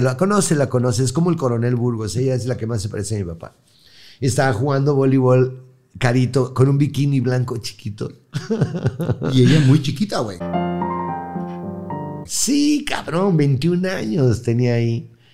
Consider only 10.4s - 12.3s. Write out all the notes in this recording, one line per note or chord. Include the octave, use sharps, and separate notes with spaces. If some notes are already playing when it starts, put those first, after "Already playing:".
Already playing: F2 D5
F3 F5
F3 A#5
C6
A#5
F2 G5
F3
G2
D3 A#5